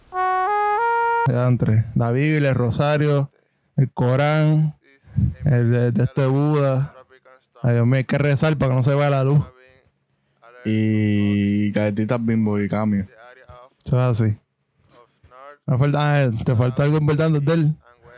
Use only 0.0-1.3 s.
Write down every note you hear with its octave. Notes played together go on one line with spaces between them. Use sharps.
F#4
G#4
A#4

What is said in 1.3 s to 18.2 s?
Ya entre la Biblia, el Rosario, el Corán, el de, de este Buda. Ay, Dios mío, hay que rezar para que no se vaya la luz. Y galletitas bimbo y cambio. Eso es así. Me falta, ah, te falta algo importante del